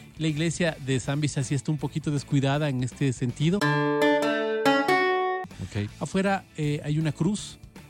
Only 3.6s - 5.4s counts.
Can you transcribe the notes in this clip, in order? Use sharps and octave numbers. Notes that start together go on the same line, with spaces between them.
D3
D4
A3
C#4
F#4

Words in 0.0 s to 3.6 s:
la iglesia de San Visa sí está un poquito descuidada en este sentido.